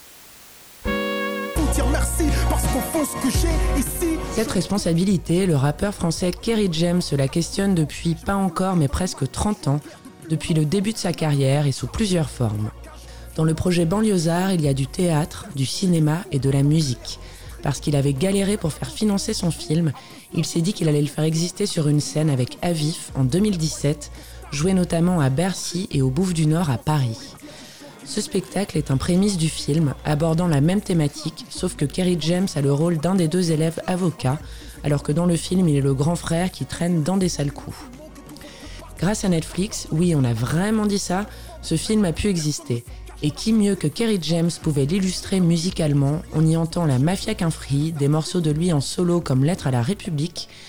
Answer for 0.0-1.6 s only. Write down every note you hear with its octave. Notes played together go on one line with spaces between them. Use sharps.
G#3 B3 D#4 G4 B4 C#5